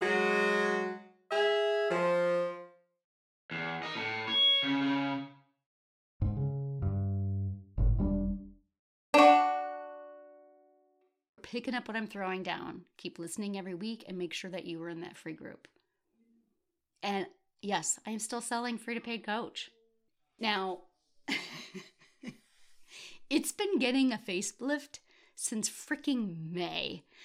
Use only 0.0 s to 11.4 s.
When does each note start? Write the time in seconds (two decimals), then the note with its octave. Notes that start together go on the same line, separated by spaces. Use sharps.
0.02 F#3 G#3 F#4
1.31 G#4 E5
1.91 F3
3.51 E2
3.83 A#4 D#5
3.96 A2
4.28 C#5
4.63 C#3
4.82 C#3
6.22 G#2
6.37 C#3
6.82 G2
7.78 G1 A2
7.98 E1 G3 C#4 D4
9.14 D4 F#4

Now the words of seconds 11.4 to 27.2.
picking up what I'm throwing down, keep listening every week and make sure that you are in that free group. And yes, I am still selling free to paid coach. Now, it's been getting a facelift since freaking May.